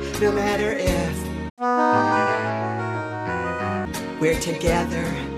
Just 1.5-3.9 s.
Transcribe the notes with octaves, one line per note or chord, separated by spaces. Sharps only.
B3
D#4
A2 G4
A2
B4
A2
A2 A3
C#4
F#4
A#4
D#4
F#4
F2 B4
D#5
G2 F#4